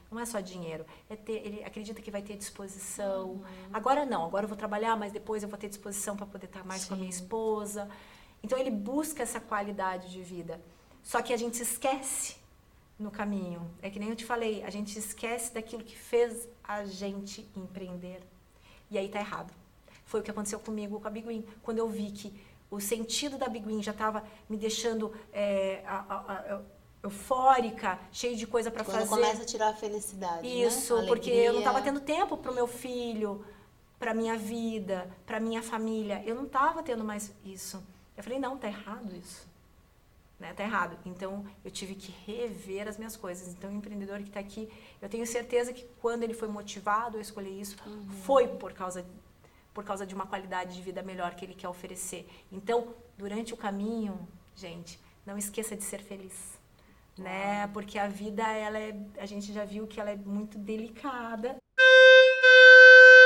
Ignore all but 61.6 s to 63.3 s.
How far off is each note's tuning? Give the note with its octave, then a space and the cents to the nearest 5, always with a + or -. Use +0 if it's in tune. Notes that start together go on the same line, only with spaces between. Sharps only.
C5 -15
C5 -40